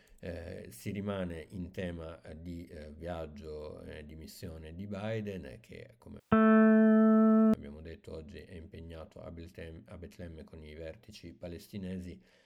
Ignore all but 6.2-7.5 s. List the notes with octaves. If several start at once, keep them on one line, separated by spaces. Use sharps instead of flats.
A3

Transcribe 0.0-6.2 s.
Eh, si rimane in tema di eh, viaggio eh, di missione di Biden che come